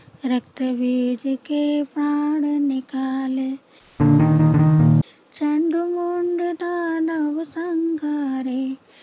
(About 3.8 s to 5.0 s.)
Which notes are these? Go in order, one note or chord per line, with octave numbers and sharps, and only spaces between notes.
A#2 D3
D#3
D#3
D3
D#3
A#2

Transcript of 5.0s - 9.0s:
चंड मुंड दानव संघारे